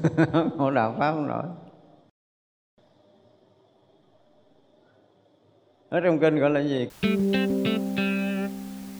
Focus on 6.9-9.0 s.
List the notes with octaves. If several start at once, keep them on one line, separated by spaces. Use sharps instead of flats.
G3 A3
G3
G3 C4
C4
A3
G3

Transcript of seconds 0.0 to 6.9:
Ngộ đạo phá không nổi. Ở trong kinh gọi là gì?